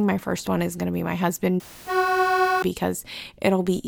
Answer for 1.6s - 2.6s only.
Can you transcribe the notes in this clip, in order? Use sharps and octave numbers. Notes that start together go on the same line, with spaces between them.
F#4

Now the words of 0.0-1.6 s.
my first one is going to be my husband